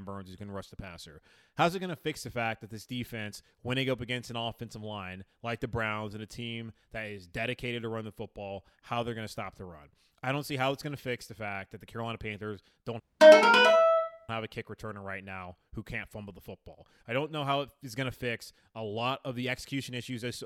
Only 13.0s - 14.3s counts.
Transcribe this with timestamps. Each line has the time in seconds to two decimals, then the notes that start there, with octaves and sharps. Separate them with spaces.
13.21 D#4
13.32 A4
13.43 A#4
13.54 B4
13.65 E5